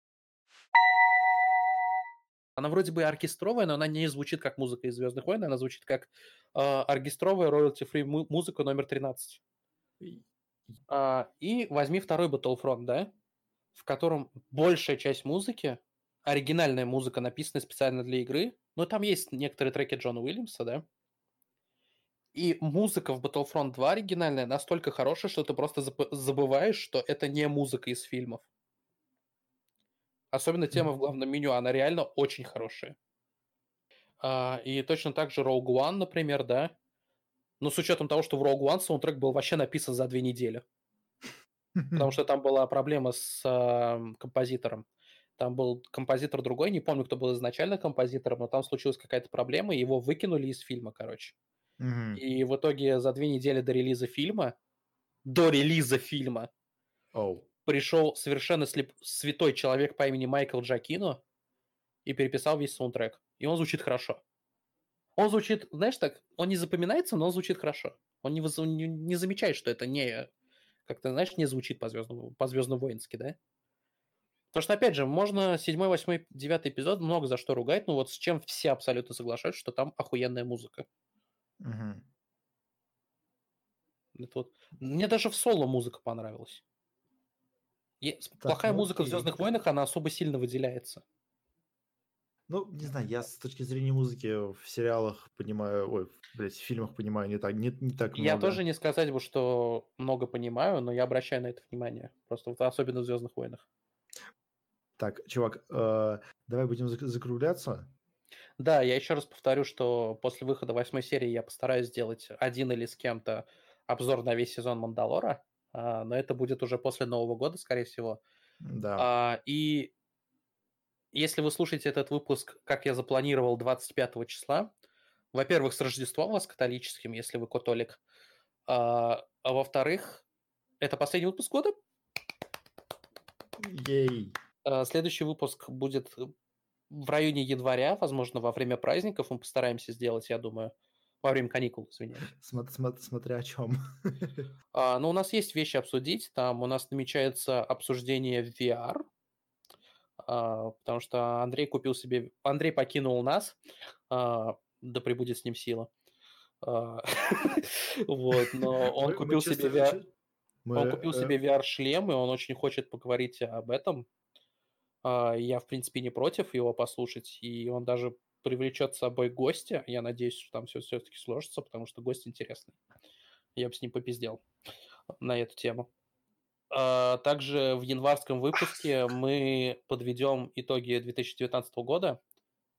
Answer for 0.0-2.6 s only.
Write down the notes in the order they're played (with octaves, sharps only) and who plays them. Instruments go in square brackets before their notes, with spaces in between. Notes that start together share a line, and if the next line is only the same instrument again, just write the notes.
[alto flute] F#5 [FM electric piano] A#5 B6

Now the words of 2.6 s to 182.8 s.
Она вроде бы оркестровая, но она не звучит как музыка из «Звездных войн», она звучит как э, оркестровая royalty-free музыка номер 13. А, и возьми второй Battlefront, да, в котором большая часть музыки, оригинальная музыка, написанная специально для игры, но там есть некоторые треки Джона Уильямса, да, И музыка в Battlefront 2 оригинальная настолько хорошая, что ты просто забываешь, что это не музыка из фильмов. Особенно тема в главном меню, она реально очень хорошая. А, и точно так же Rogue One, например, да. Но с учетом того, что в Rogue One саундтрек был вообще написан за две недели. Потому что там была проблема с э, композитором. Там был композитор другой, не помню, кто был изначально композитором, но там случилась какая-то проблема, и его выкинули из фильма, короче. И в итоге за две недели до релиза фильма, до релиза фильма, Оу. пришел совершенно слеп- святой человек по имени Майкл Джакино и переписал весь саундтрек. И он звучит хорошо. Он звучит, знаешь так, он не запоминается, но он звучит хорошо. Он не, выз- не, не замечает, что это не, как-то, знаешь, не звучит по-звездному, по-звездно-воински, да? Потому что, опять же, можно 7, 8, 9 эпизод много за что ругать, но вот с чем все абсолютно соглашаются, что там охуенная музыка. Мгм. Это вот- Мне даже в соло музыка понравилась. И с- плохая ну музыка в окей. Звездных войнах, она особо сильно выделяется. Ну, не знаю, я с точки зрения музыки в сериалах понимаю, ой, блядь, в фильмах понимаю не так, не, не так много. Я тоже не сказать бы, что много понимаю, но я обращаю на это внимание. Просто вот особенно в Звездных войнах. Так, чувак, э, давай будем зак- закругляться. Да, я еще раз повторю, что после выхода восьмой серии я постараюсь сделать один или с кем-то обзор на весь сезон Мандалора, а, но это будет уже после Нового года, скорее всего. Да. А, и если вы слушаете этот выпуск, как я запланировал, 25 числа, во-первых, с Рождеством вас католическим, если вы католик, а, а во-вторых, это последний выпуск года. Ей. А, Следующий выпуск будет в районе января, возможно, во время праздников. Мы постараемся сделать, я думаю, во время каникул, извиняюсь. Смо- смо- смотря о чем. А, но у нас есть вещи обсудить. Там у нас намечается обсуждение VR, потому что Андрей купил себе... Андрей покинул нас, а, да пребудет с ним сила. А, Вот, но он купил себе VR... Он э, купил себе VR-шлем, и он очень хочет поговорить об этом. А, Я, в принципе, не против его послушать, и он даже привлечет с собой гостя. Я надеюсь, что там все все-таки сложится, потому что гость интересный. Я бы с ним попиздел на эту тему. А, Также в январском выпуске мы подведем итоги 2019 года.